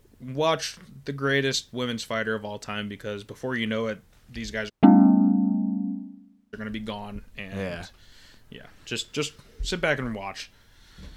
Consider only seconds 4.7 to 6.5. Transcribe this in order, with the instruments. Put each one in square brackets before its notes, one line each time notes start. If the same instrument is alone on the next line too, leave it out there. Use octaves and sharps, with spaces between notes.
[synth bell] G3 A3 B3 C#4